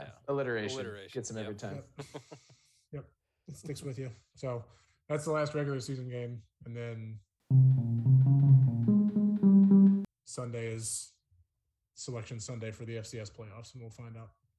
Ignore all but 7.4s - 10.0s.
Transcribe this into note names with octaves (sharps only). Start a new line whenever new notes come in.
C3
A#2
C3
C#3
C#3
C3
A#2
G#3
G#3
G3
G3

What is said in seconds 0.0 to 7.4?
Yeah. Alliteration. Alliteration, Gets them every time. Yep. yep. It sticks with you. So that's the last regular season game, and then